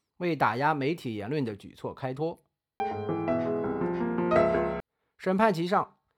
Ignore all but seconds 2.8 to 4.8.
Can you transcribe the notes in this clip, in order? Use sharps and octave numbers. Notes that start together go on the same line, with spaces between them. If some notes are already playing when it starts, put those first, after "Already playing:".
Already playing: G#3 A3 G5
G#2
E3
B2 E5
G#3
C2
F3
A#3
F3
D#5
C#2 E5
C#2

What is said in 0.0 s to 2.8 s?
为打压媒体言论的举措开脱。